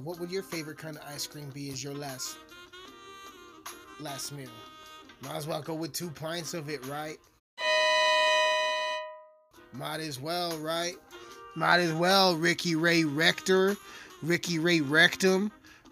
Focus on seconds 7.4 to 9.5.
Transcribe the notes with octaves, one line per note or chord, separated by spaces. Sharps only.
D#5 B5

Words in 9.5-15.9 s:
Might as well, right? Might as well, Ricky Ray Rector, Ricky Ray Rectum.